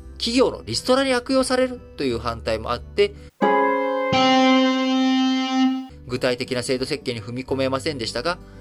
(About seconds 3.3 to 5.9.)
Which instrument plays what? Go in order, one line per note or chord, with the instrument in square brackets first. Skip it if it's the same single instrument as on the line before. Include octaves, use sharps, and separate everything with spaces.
[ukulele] C#4 G#4 B5 [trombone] C5
[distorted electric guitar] C4 G5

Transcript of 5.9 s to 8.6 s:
具体的な制度設計に踏み込めませんでしたが、